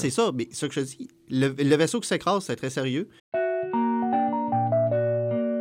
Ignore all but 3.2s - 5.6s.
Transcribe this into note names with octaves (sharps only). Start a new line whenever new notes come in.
F#4 E5
A#3 A#5
F#5
D4 G5
A#5
A#2 G5
E5
F#4 D5
A#3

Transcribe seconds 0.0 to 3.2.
c'est ça. Mais ce que je dis, le, le vaisseau qui s'écrase, c'est très sérieux.